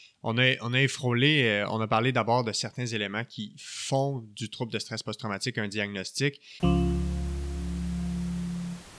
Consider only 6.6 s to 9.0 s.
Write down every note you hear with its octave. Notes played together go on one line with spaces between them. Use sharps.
C#2 F3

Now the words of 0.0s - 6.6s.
On a, on a effrôlé, euh, on a parlé d'abord de certains éléments qui font du trouble de stress post-traumatique un diagnostic.